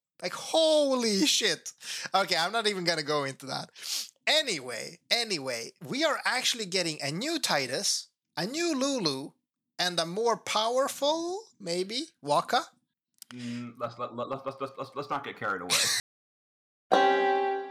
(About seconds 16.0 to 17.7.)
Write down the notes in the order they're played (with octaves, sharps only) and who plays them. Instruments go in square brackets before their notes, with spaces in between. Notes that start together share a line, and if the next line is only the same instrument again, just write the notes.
[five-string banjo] C4 C#4 G5 [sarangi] G4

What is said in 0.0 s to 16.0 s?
Like, holy shit. Okay, I'm not even gonna go into that. Anyway, anyway, we are actually getting a new Tidus, a new Lulu, and a more powerful, maybe, Wakka. Mm, let's, let, let, let's, let's, let's, let's not get carried away.